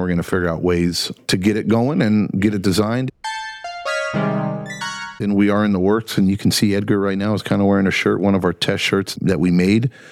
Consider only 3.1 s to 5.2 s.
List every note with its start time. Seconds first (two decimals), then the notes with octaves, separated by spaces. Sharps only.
3.24 A5 G6 A6 C7 C#7
3.64 F5
3.85 C#5 D#5 D#6 F6 G#6 B6
4.13 C3 D#3 G3 G#3
4.66 A6 B6
4.81 A#5 C#6 F6 F#6 G#6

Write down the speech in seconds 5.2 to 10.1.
And we are in the works. And you can see Edgar right now is kind of wearing a shirt, one of our test shirts that we made